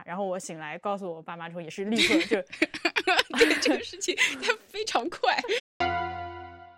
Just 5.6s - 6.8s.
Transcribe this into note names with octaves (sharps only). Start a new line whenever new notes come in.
F2 F4 F5 F#5 B5